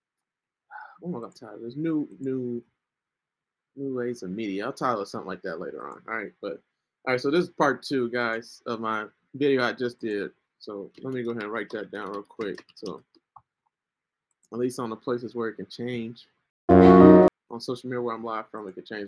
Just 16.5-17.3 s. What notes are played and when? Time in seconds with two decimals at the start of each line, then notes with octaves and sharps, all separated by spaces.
16.69 F#2 F4
16.85 F#4
17.00 D#4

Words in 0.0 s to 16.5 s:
am I gonna title this? New new new ways of media. I'll title it something like that later on. All right, but all right, so this is part two, guys, of my video I just did. So let me go ahead and write that down real quick. So at least on the places where it can change.